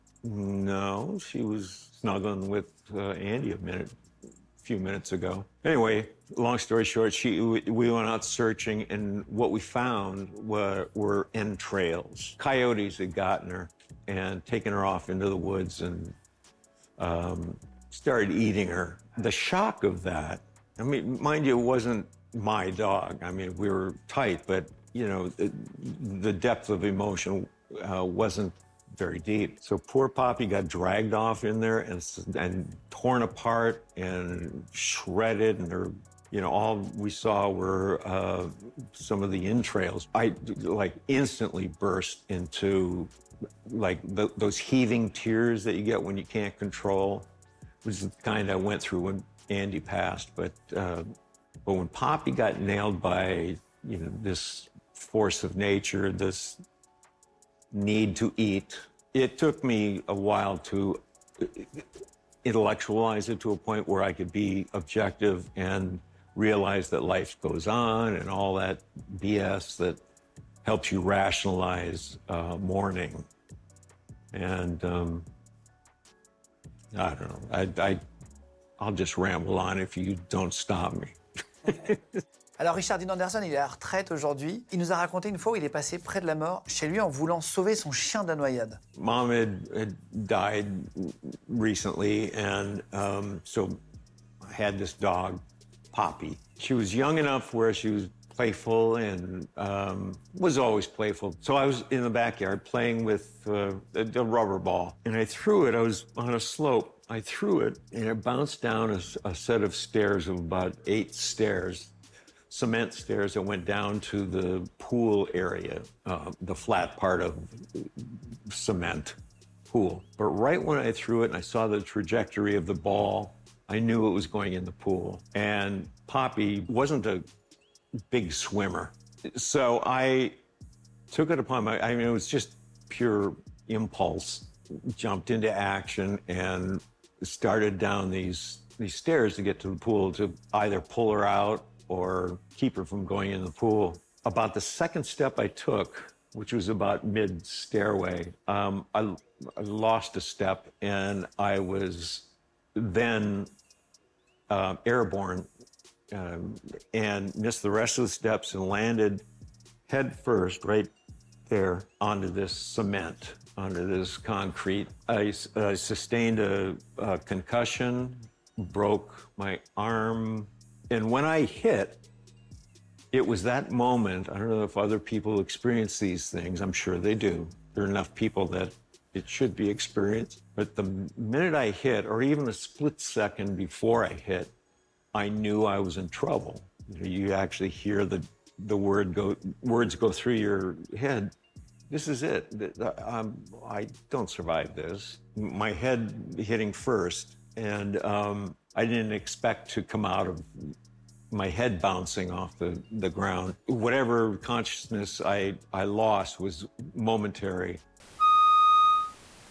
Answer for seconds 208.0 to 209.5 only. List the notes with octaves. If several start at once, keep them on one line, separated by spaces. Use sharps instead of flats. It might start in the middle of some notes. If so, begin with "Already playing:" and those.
D#6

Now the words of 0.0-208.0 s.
No, she was snuggling with uh, Andy a minute, few minutes ago. Anyway, long story short, she, we went out searching, and what we found were, were entrails. Coyotes had gotten her and taken her off into the woods and um, started eating her. The shock of that, I mean, mind you, it wasn't my dog. I mean, we were tight, but, you know, the, the depth of emotion uh, wasn't very deep. So poor Poppy got dragged off in there and, and torn apart and shredded, and her, you know, all we saw were uh, some of the entrails. I like instantly burst into like the, those heaving tears that you get when you can't control was the kind I went through when Andy passed. But uh, but when Poppy got nailed by you know this force of nature, this need to eat, it took me a while to intellectualize it to a point where I could be objective and realize that life goes on and all that BS that helps you rationalize uh, mourning. And um, I don't know. I, I, I'll just ramble on if you don't stop me. Alors Richard Dean Anderson, il est à la retraite aujourd'hui. Il nous a raconté une fois où il est passé près de la mort chez lui en voulant sauver son chien de la noyade. Mom had, had died recently, and um, so I had this dog, Poppy. She was young enough where she was playful and um, was always playful. So I was in the backyard playing with uh, a, rubber ball, and I threw it. I was on a slope. I threw it, and it bounced down a, a set of stairs of about eight stairs cement stairs that went down to the pool area, uh, the flat part of cement pool. But right when I threw it and I saw the trajectory of the ball, I knew it was going in the pool. And Poppy wasn't a big swimmer. So I took it upon my, I mean, it was just pure impulse, jumped into action and started down these, these stairs to get to the pool to either pull her out or keep her from going in the pool. About the second step I took, which was about mid stairway, um, I, I, lost a step and I was then uh, airborne um, and missed the rest of the steps and landed head first right there onto this cement, onto this concrete. I, I sustained a, a concussion, broke my arm, and when I hit, it was that moment. I don't know if other people experience these things. I'm sure they do. There are enough people that it should be experienced. But the minute I hit, or even a split second before I hit, I knew I was in trouble. You actually hear the the word go words go through your head. This is it. I'm, I don't survive this. My head hitting first, and um, I didn't expect to come out of my head bouncing off the, the ground. Whatever consciousness I, I lost was momentary.